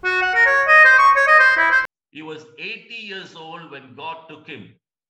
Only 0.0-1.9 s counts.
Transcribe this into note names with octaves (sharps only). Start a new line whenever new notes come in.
F#4
F#5
A#4
C#5
D#5
C5
C#6
C#5
D#5
C5
E4
C5